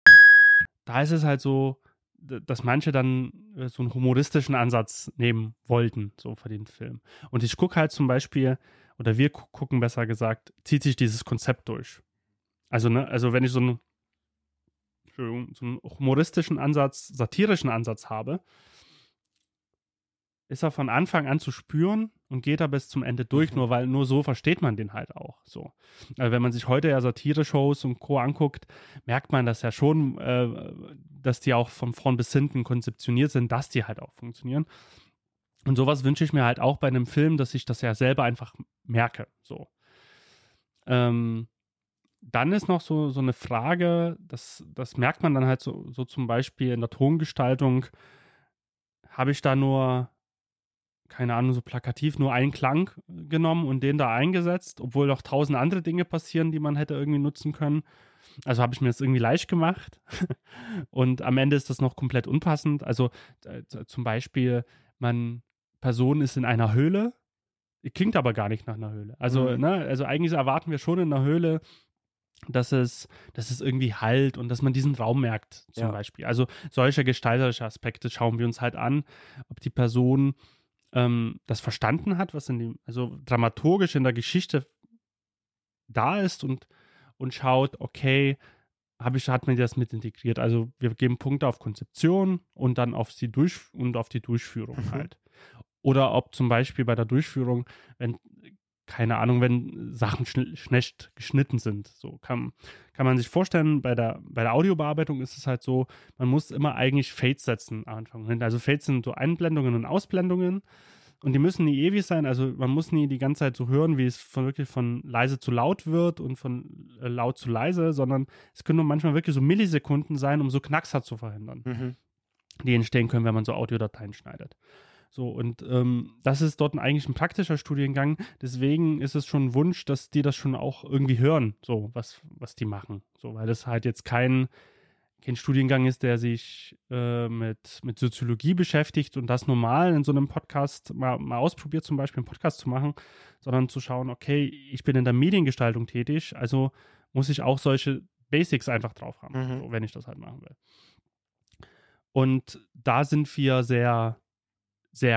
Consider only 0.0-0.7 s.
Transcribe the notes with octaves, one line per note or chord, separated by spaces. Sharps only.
G#6